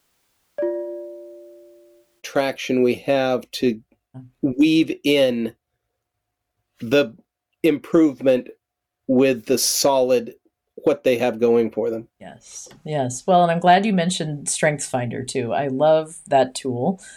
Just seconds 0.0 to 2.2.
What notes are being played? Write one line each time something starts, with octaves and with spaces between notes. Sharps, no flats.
F4 D5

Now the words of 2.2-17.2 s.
traction we have to weave in the improvement with the solid what they have going for them. Yes, yes. Well, and I'm glad you mentioned Strengths Finder too. I love that tool.